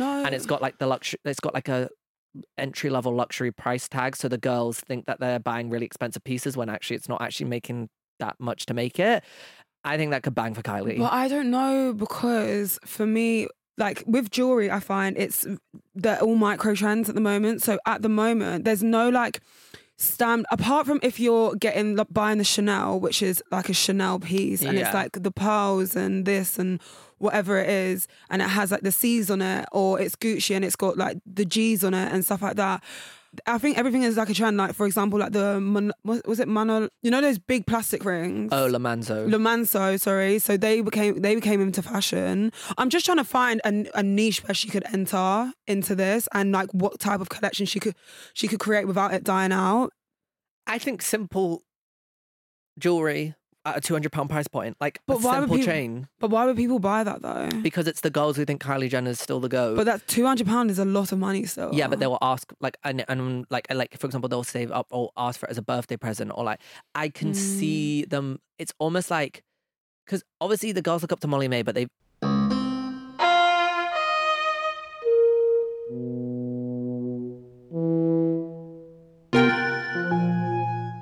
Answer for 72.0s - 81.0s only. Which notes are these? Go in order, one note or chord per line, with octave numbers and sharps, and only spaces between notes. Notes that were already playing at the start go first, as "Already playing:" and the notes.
C#2
C4
F4
D#5
A#4
B2
E3
C3 B3 F4 A#4 G5
F#6 A6
F3
A#2 G#5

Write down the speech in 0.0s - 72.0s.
know. and it's got like the luxury it's got like a entry level luxury price tag so the girls think that they're buying really expensive pieces when actually it's not actually making that much to make it i think that could bang for kylie But I don't know because for me, like with jewelry, I find it's they're all micro trends at the moment. So at the moment, there's no like stamp apart from if you're getting like, buying the Chanel, which is like a Chanel piece, and Yeah. it's like the pearls and this and whatever it is, and it has like the C's on it, or it's Gucci and it's got like the G's on it and stuff like that. I think everything is like a trend. Like for example, like the mon- was was it Mano? You know those big plastic rings. oh lamanzo La Manso, sorry. So they became they became into fashion. I'm just trying to find a, a niche where she could enter into this and like what type of collection she could she could create without it dying out. i think simple jewelry at a 200 pound price point like But a why would simple people- chain But why would people buy that though? because it's the girls who think kylie jenner's still the go But that two hundred pound is a lot of money still. Yeah, but they will ask like and and like like for example they'll save up or ask for it as a birthday present or like I can Mm. see them. It's almost like because obviously the girls look up to Molly-Mae, but they